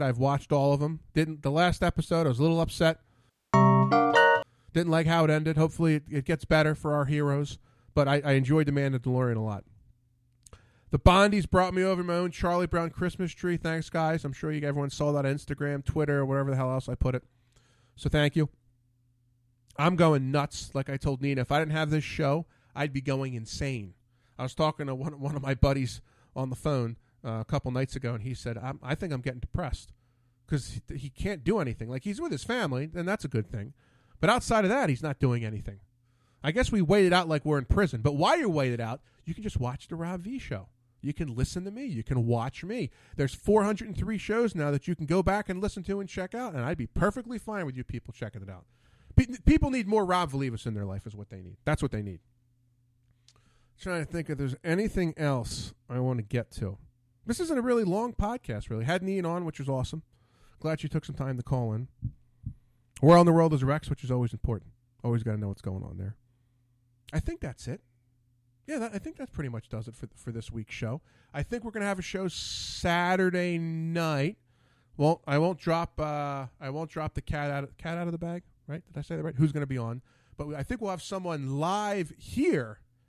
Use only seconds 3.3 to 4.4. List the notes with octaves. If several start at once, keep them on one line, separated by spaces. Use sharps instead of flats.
C3 G3 E5 A#5 C#6
D4 A#4 F5 F#5 D6
A#4 C#5 D#5 A#5 D#6 F#6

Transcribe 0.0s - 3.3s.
I've watched all of them. Didn't the last episode I was a little upset